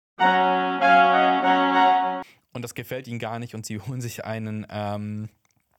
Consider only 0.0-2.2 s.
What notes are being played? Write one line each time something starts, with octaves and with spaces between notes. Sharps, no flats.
F#3 C#4 F#5 A#5
F#3 C#4 F5 G#5
D#5 F#5
F#3 C#4 F#5 A#5
F#5 A#5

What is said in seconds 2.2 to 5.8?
Und das gefällt ihnen gar nicht und sie holen sich einen ähm,